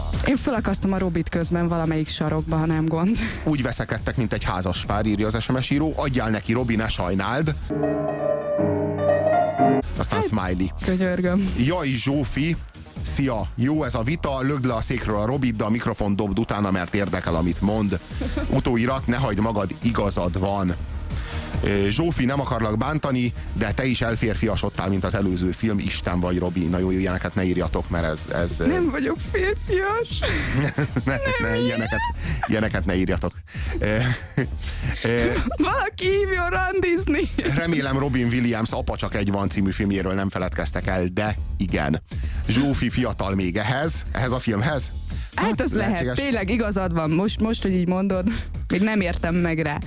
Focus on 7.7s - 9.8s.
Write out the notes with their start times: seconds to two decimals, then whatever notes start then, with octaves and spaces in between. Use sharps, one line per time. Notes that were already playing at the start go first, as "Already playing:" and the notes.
Already playing: D#2 D3 G#3 D#4
7.83 D#5
8.08 D#5
8.19 D5
8.41 D5
8.58 G2 D#3 G#3 D#4
8.98 D5
9.08 D#5
9.26 D#5
9.33 F5
9.58 C3 D#3 G#3 D#4 F5